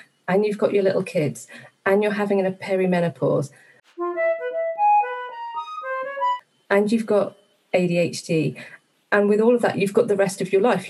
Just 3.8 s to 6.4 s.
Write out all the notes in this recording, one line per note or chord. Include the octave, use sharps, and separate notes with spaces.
F4
E5
B4
E5
G#5
B4
A#5
D#6
C5
C#5
B5